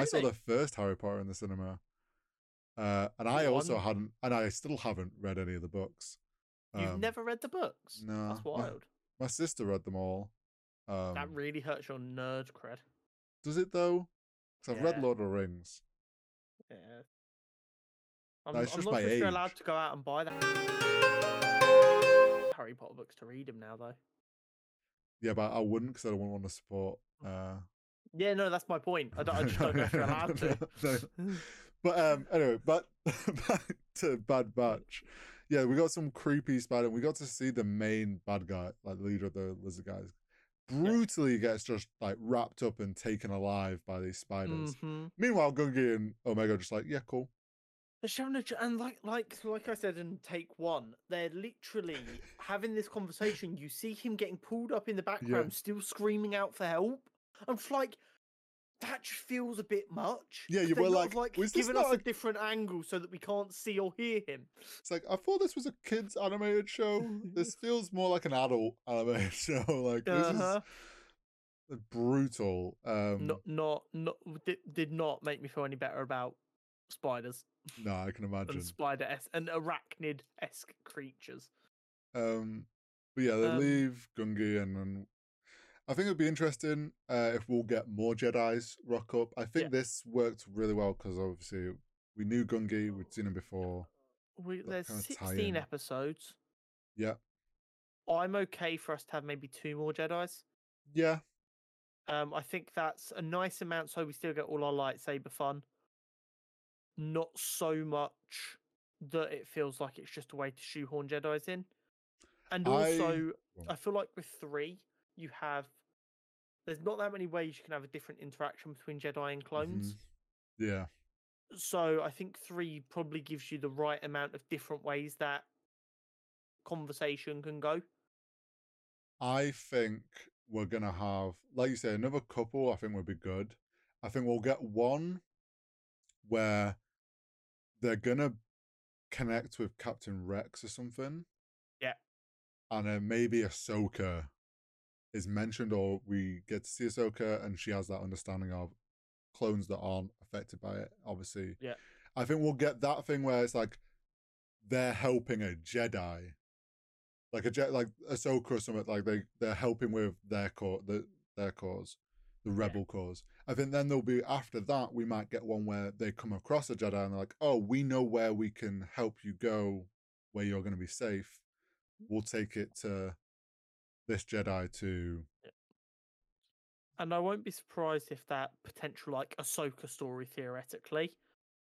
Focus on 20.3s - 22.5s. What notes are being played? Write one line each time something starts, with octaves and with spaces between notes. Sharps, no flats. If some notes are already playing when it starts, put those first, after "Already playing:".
Already playing: D#3 G3 C#4
G4
G4
G#4
A#2 G#3 C#4 A#4
C5
D#5
G5
F3 G#3 C4 C5
G#4
C5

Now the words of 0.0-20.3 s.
I saw the first Harry Potter in the cinema, uh, and I Go also on. hadn't, and I still haven't read any of the books. You've Um, never read the books? no, That's my- wild. My sister read them all. Um, that really hurts your nerd cred. does it though? Because I've read Lord of the Rings. Yeah. I'm, That's I'm not my sure if you're allowed to go out and buy the